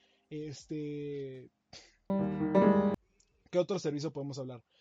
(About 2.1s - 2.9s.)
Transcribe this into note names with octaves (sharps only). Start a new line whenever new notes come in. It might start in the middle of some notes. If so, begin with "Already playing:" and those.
Already playing: G3
D#2
D#3
G3
D#2 G#3